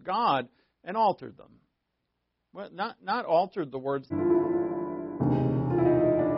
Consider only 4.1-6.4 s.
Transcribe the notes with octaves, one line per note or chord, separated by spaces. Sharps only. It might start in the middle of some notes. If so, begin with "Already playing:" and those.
Already playing: G1 G2 E3 E4
F4
E4
F4
E1 D2 C3 D#3
F4
E4
D#4
D4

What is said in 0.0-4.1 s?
God and altered them. Well, not, not altered the words